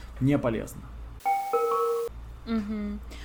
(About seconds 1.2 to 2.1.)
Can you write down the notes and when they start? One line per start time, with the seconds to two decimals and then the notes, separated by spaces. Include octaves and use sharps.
1.26 G5
1.53 A#4
1.71 C#6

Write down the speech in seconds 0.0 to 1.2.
не полезно.